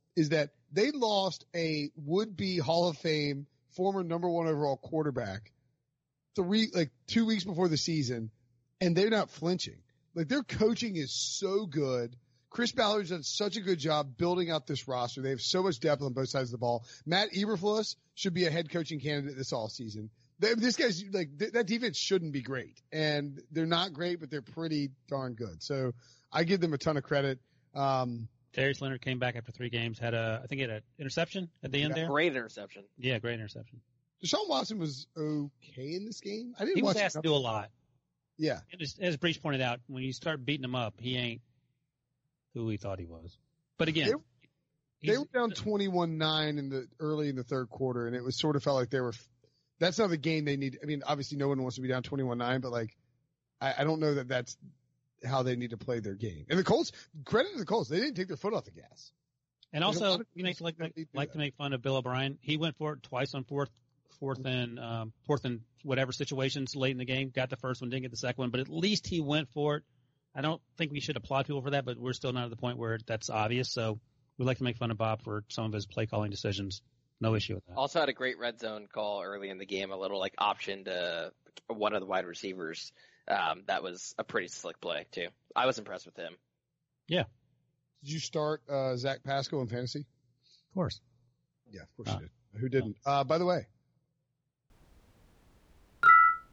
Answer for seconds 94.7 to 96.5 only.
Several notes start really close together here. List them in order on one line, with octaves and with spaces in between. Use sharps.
F6 E6 B6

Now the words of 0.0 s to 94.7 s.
is that they lost a would-be Hall of Fame former number one overall quarterback three, like two weeks before the season and they're not flinching. Like their coaching is so good. Chris Ballard's done such a good job building out this roster. They have so much depth on both sides of the ball. Matt Eberflus should be a head coaching candidate this all season. This guy's like th- that defense shouldn't be great, and they're not great, but they're pretty darn good. So I give them a ton of credit. Um, Darius Leonard came back after three games, had a, I think he had an interception at the end there. Great interception. Yeah, great interception. Deshaun Watson was okay in this game. I didn't He was asked to do a lot. Yeah, as, as Breech pointed out, when you start beating him up, he ain't who he thought he was. But again, they he's- were down twenty-one-nine in the early in the third quarter, and it was sort of felt like they were. That's not the game they need. I mean, obviously, no one wants to be down twenty-one-nine, but like, I, I don't know that that's how they need to play their game. And the Colts, credit to the Colts, they didn't take their foot off the gas. And also, you know, like to like to make fun of Bill O'Brien. He went for it twice on fourth, fourth and um, fourth and whatever situations late in the game. Got the first one, didn't get the second one, but at least he went for it. I don't think we should applaud people for that, but we're still not at the point where that's obvious. So we like to make fun of Bob for some of his play calling decisions. No issue with that. Also had a great red zone call early in the game, a little like option to one of the wide receivers. Um, that was a pretty slick play too. I was impressed with him. Yeah, Did you start uh, Zach Pascal in fantasy? of course. Yeah, of course Uh, you did. Who didn't? Uh, by the way,